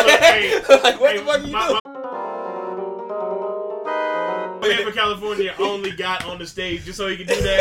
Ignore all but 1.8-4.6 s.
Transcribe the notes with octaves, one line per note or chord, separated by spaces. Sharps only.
C#4
C4
B3
G3 A#3 C4 F4
A3
A#3
F#3
F#3
F#3
G3
A#3
G#3
F#3
G3
G#3
A3
A#3 D#4 G#4 B4 D#5
F3
F#3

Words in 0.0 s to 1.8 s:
hey, like, what hey, the fuck are you my, doing?